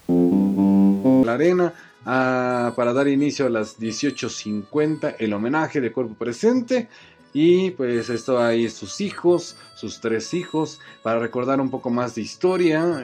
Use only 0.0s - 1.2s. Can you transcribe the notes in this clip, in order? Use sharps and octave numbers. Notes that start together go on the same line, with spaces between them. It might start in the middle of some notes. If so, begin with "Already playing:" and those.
F2
G2
G2
C3